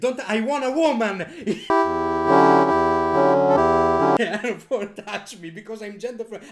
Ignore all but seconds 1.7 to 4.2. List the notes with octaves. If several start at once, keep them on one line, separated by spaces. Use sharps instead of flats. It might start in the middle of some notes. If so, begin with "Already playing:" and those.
Already playing: E4 G4
E2
D3 F#3 C#4
E2
D3 F#3 C#4
A4
E2 E4 G4
D3 F#3 C#4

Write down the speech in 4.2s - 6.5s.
don't touch me because I'm gender fluid.